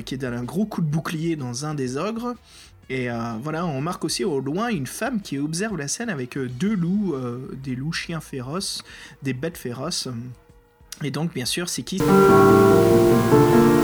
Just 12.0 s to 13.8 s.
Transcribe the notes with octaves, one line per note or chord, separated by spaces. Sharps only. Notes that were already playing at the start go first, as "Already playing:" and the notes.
Already playing: D3 A#4
G3
A2
A2
F3 A#4
A#2
A#2
D3 A4
A#3